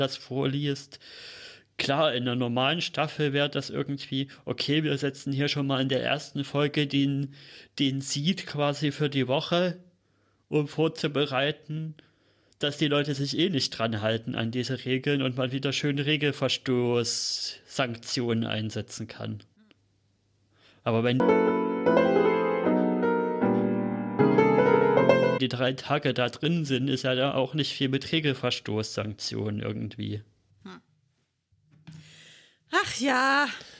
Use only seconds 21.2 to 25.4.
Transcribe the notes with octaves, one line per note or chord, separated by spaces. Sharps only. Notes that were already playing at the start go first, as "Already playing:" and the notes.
Already playing: F#3 A#3 C#4 E4 B4
A4
A4
F3 A3 C4 E4 B4
C5
G4
G#4
A4
F#3 B3 D#4
A#4
A#2 G3 B3 D4
C3 D#3 G3 A#3 C#4 G#4
A4
B4
A#4
A4
A#4
C3 F3 A3 C5
C5
B4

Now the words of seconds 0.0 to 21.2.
das vorliest. Klar, in einer normalen Staffel wäre das irgendwie, okay, wir setzen hier schon mal in der ersten Folge den, den Seed quasi für die Woche, um vorzubereiten, dass die Leute sich eh nicht dran halten an diese Regeln und man wieder schön Regelverstoß-Sanktionen einsetzen kann. Aber wenn